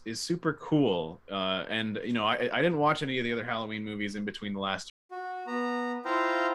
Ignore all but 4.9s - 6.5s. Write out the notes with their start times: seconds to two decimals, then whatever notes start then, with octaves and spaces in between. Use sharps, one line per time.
5.11 F#4
5.47 B3 A#5
6.05 E4 F4 C5 F5 G5 A#5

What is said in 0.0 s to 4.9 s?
is super cool. Uh, and you know, I, I didn't watch any of the other Halloween movies in between the last